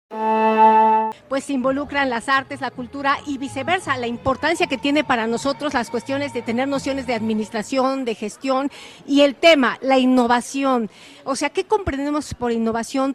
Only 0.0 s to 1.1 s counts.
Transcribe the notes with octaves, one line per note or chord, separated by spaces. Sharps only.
A3 A5